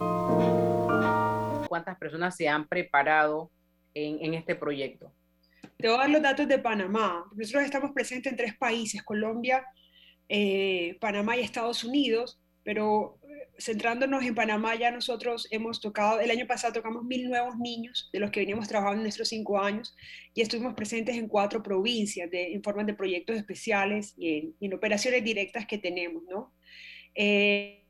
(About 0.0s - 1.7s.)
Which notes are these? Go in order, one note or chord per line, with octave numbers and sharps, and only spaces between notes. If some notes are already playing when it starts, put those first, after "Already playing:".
Already playing: A2 F3 A3 D#4 C6 D#6
A2 F3 A#3 D#4
A2 A3 D#4 D6 F6
A#5 D6
D4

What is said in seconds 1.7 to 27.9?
¿Cuántas personas se han preparado en, este proyecto? Te voy a dar los datos de Panamá. Nosotros estamos presentes en tres países, Colombia, eh, Panamá y Estados Unidos, pero centrándonos en Panamá ya nosotros hemos tocado, el año pasado tocamos mil nuevos niños de los que veníamos trabajando en nuestros cinco años y estuvimos presentes en cuatro provincias de, en forma de proyectos especiales y en, operaciones directas que tenemos, ¿no? Eh,